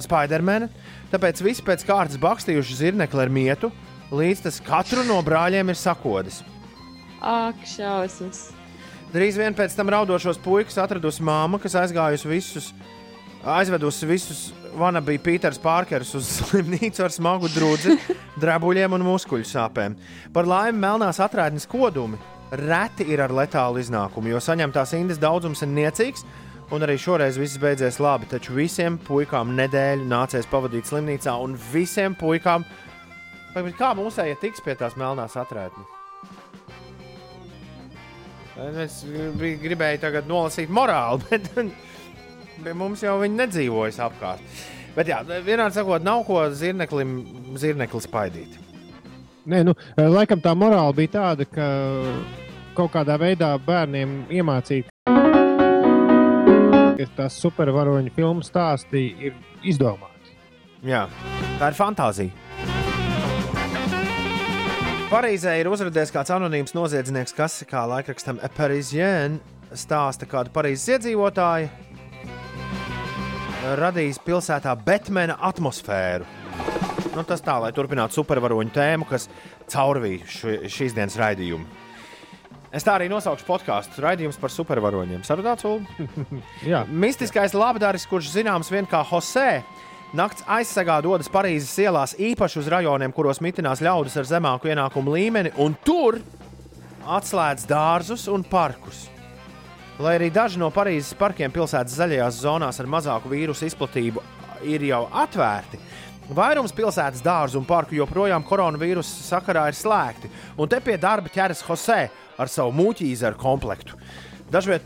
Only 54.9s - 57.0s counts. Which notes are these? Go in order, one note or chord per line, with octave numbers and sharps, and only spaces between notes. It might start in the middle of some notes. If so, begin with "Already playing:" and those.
B3
C#4
D#4
C#4 F#4
C#4 F#4
B3 D#4
B3 D#4
G#3 C#4
C#4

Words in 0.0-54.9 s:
Spidermana. Tāpēc visi pēc kārtas bakstījuši zirnekli ar mietu, līdz tas katru no brāļiem ir sakodis. Ak, šausmas. Drīz vien pēc tam raudošos puikas atradusi māma, kas aizgājusi visus, aizvedusi visus Vanabija Pīters Pārkers uz slimnīcu ar smagu drudzi, drebuļiem un muskuļu sāpēm. Par laimi melnās atrādnes kodumi reti ir ar letālu iznākumu, jo saņemtās indes daudzums ir niecīgs. Un arī šoreiz viss beidzies labi, taču visiem puikām nedēļu nācās pavadīt slimnīcā, un visiem puikām, kā mūsējie tiks pie tās melnās atrādnes? Es gribēju tagad nolasīt morāli, bet, bet mums jau viņi nedzīvojas apkārt. Bet, jā, vienādi sakot, nav ko zirneklim, zirneklim spaidīt. Nē, nu, laikam tā morāla bija tāda, ka kaut kādā veidā bērniem iemācīt,